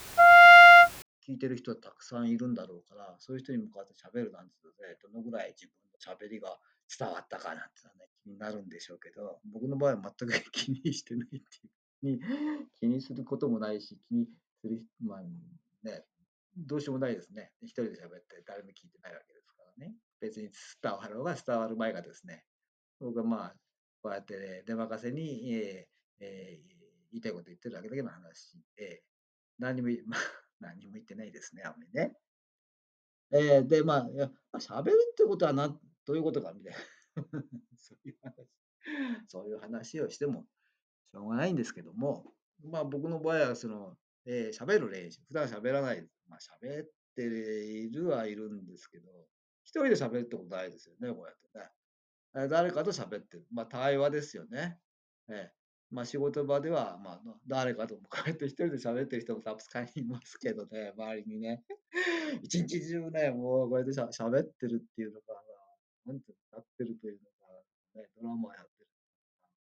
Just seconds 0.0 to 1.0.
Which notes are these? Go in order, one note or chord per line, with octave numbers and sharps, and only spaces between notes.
F5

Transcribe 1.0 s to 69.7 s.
聞いてる人はたくさんいるんだろうから、そういう人に向かって喋るなんてので、どのぐらい自分の喋りが伝わったかなんてのはね、気になるんでしょうけど、僕の場合は全く気にしてないっていう。に気にすることもないし、気にする、まあね、どうしようもないですね。一人で喋って誰も聞いてないわけですからね。別に伝わろうが伝わる前がですね、僕はまあ、こうやって、ね、出任せに、えーえー、言いたいこと言ってるだけだけの話で、何も、 まあ、何も言ってないですね、あんまりね。えー、で、まあ、いや喋るってことはな、どういうことか、みたいな。そういう話、そういう話をしてもしょうがないんですけども、まあ僕の場合は、その、えー、喋る練習、普段喋らない、まあ喋っているはいるんですけど、一人で喋るってことないですよね、こうやってね。誰かと喋ってる。まあ、対話ですよね。ええ。まあ、仕事場では、まあ、誰かとこうやって一人で喋ってる人もたくさんいますけどね、周りにね。一日中ね、もうこうやってしゃ喋ってるっていうのが、なんていうの、やってるというのが、ね、ドラマやってるっていうの